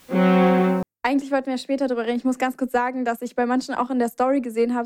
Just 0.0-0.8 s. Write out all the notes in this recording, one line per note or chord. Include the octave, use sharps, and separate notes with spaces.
F#3 C4